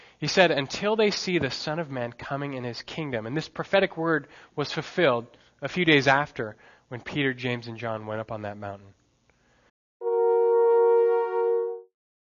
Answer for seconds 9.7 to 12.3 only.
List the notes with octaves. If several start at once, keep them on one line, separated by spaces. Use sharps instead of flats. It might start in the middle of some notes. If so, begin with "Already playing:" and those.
F#4 A#4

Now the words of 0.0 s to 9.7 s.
He said, until they see the Son of Man coming in his kingdom. And this prophetic word was fulfilled a few days after when Peter, James, and John went up on that mountain.